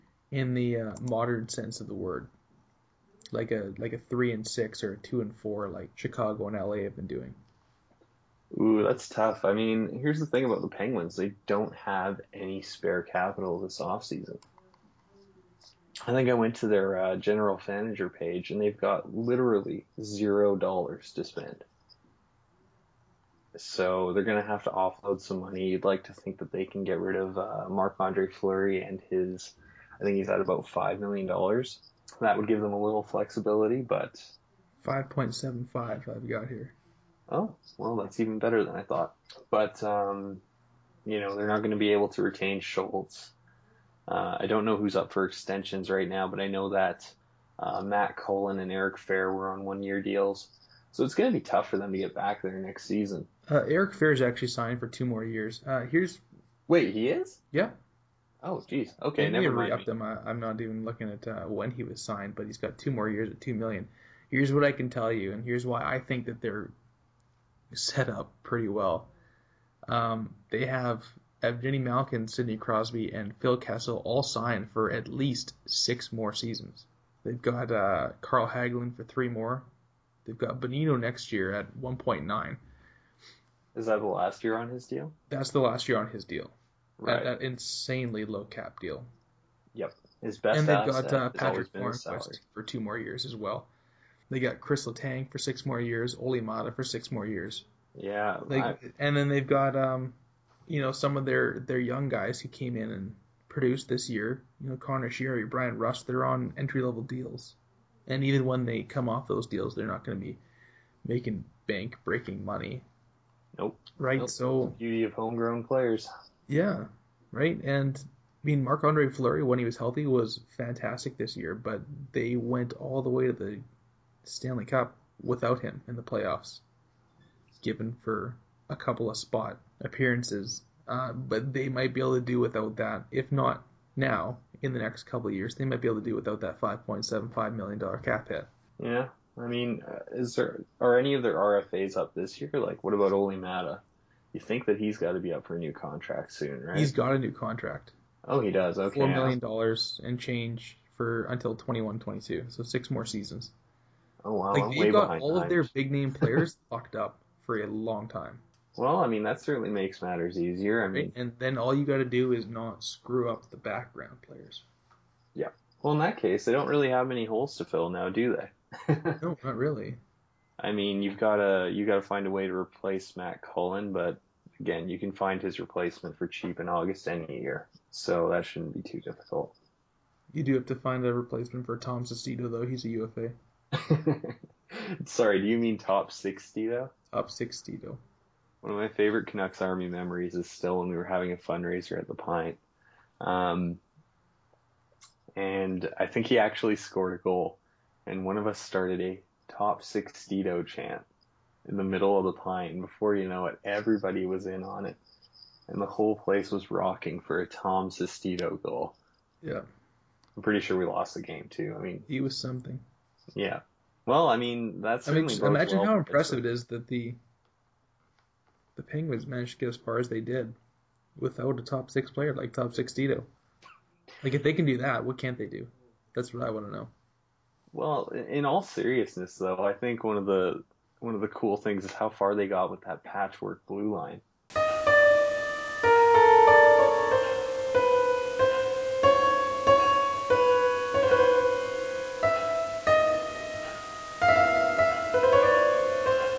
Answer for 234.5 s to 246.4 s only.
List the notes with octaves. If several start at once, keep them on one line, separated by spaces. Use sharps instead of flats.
D#5
D5
A#4
A4
D5
C#5
C5
B4
C5
C#5
C#5
B4
C#5
C5
B4
C5
E5
D#5
F5
E5
F5
E5
B4
C5
C#5
D5
C5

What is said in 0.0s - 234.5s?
in the uh, modern sense of the word? Like a like a three and six or a two and four, like Chicago and LA have been doing. Ooh, that's tough. I mean, here's the thing about the Penguins. They don't have any spare capital this off season. I think I went to their uh, general manager page and they've got literally zero dollars to spend. So they're going to have to offload some money. You'd like to think that they can get rid of uh, Marc Andre Fleury and his, I think he's at about $5 million. That would give them a little flexibility, but, 5.75 I've got here. oh, well, that's even better than I thought. But, um, you know, they're not going to be able to retain Schultz. Uh, I don't know who's up for extensions right now, but I know that uh, Matt Cullen and Eric Fehr were on one year deals. So it's going to be tough for them to get back there next season. Uh, Eric Fehr's actually signed for two more years. Uh, here's Wait, he is? yeah, Oh, geez. Okay, Maybe never mind. re-upped him. I, I'm not even looking at uh, when he was signed, but he's got two more years at two million. Here's what I can tell you, and here's why I think that they're set up pretty well. Um, they have Evgeny Malkin, Sidney Crosby, and Phil Kessel all signed for at least six more seasons. They've got uh, Carl Hagelin for three more. They've got Bonino next year at 1.9. Is that the last year on his deal? That's the last year on his deal. Right. That, that insanely low cap deal. yep. His best and they've got uh, Patrick. Hornqvist for two more years as well. They got Chris Letang for six more years, Olli Maatta for six more years. Yeah. I- and then they've got um, you know, some of their their young guys who came in and produced this year. You know, Conor Sheary, Bryan Rust, they're on entry level deals, and even when they come off those deals, they're not going to be making bank breaking money, nope. right? Nope. So Beauty of homegrown players. Yeah, right. And I mean, Marc Andre Fleury, when he was healthy, was fantastic this year, but they went all the way to the Stanley Cup without him in the playoffs, given for a couple of spot appearances. Uh, but they might be able to do without that. If not now, in the next couple of years, they might be able to do without that $5.75 million cap hit. Yeah. I mean, uh, is there are any of their RFAs up this year? Like, what about Olli Maatta? You think that he's got to be up for a new contract soon, right? He's got a new contract. oh, he does. Okay. Four million dollars and change for until 21-22, so six more seasons. Oh wow, Like they've got all of their big name players locked up for a long time, Well, I mean, that certainly makes matters easier. I mean. And then all you got to do is not screw up the background players. Yeah. Well, in that case, they don't really have many holes to fill now, do they? No, not really. I mean, you've got to you got to find a way to replace Matt Cullen, but again, you can find his replacement for cheap in August any year, so that shouldn't be too difficult. You do have to find a replacement for Tom Sestito though. He's a UFA. Sorry, do you mean top sixty though? Up six Tito. One of my favorite Canucks Army memories is still when we were having a fundraiser at the Pint. Um, and I think he actually scored a goal. And one of us started a top six Tito chant in the middle of the Pint. And before you know it, everybody was in on it. And the whole place was rocking for a Tom Sestito goal. Yeah, I'm pretty sure we lost the game too. I mean, he was something. yeah. Well, I mean, that's I mean, certainly just bodes imagine well how impressive it is that the the Penguins managed to get as far as they did without a top six player like top six Tito. Like if they can do that, what can't they do? That's what I want to know. Well, in all seriousness, though, I think one of the one of the cool things is how far they got with that patchwork blue line.